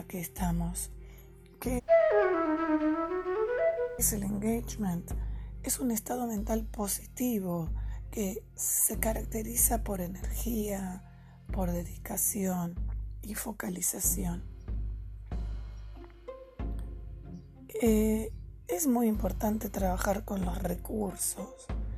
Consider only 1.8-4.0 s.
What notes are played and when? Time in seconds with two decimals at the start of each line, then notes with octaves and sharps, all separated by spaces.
1.89 E5
2.00 D#5
2.11 G#4
2.23 F#4
2.34 E4
2.46 D#4
2.57 E4
2.68 D#4
2.79 D#4
2.94 E4
3.09 F#4
3.24 F#4
3.36 A4
3.47 B4
3.58 E5
3.77 B4